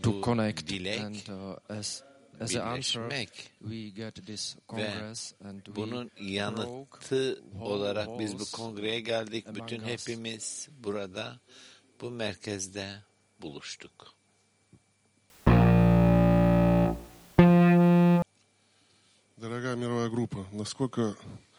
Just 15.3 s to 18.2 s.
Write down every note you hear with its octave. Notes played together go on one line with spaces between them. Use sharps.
A#1
F3